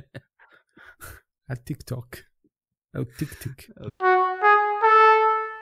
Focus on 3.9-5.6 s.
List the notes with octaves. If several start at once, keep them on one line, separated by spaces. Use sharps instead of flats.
F#4
G#4
A4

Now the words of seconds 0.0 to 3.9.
على التيك توك أو التيك تيك okay.